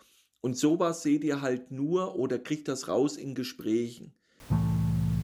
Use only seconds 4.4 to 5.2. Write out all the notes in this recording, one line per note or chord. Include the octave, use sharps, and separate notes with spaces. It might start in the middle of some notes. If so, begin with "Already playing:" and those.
C2 A2 E3 A3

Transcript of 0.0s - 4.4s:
Und sowas seht ihr halt nur oder kriegt das raus in Gesprächen.